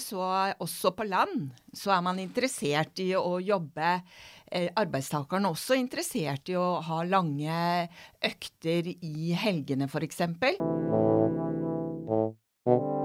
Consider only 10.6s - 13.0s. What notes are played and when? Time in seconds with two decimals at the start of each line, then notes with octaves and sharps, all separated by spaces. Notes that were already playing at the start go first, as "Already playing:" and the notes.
Already playing: D2 C3 E3
10.90 A2
12.08 A2
12.66 B2 D3 G3 C4